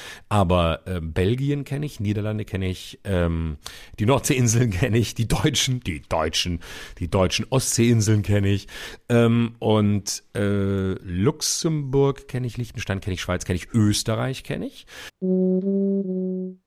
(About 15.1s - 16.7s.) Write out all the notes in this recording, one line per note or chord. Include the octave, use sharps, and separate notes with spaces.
F#3
G3
F#3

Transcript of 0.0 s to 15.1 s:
Aber äh, Belgien kenne ich, Niederlande kenne ich, ähm, die Nordseeinseln kenne ich, die Deutschen, die Deutschen, die deutschen Ostseeinseln kenne ich ähm, und äh, Luxemburg kenne ich, Liechtenstein kenne ich, Schweiz kenne ich, Österreich kenne ich.